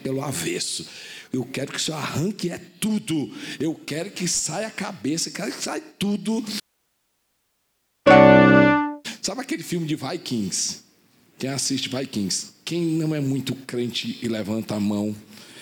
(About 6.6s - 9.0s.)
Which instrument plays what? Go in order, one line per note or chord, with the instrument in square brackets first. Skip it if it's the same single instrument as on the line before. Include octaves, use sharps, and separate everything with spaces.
[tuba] C2 [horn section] D4 [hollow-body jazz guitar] C#5 F#5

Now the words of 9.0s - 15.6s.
Sabe aquele filme de Vikings? Quem assiste Vikings? Quem não é muito crente e levanta a mão?